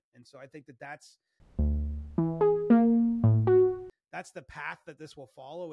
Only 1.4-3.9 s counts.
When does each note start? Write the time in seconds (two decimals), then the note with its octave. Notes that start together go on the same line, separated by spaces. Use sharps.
1.59 D2
2.18 E3
2.41 G#4
2.70 A#3
3.24 A2
3.47 F#4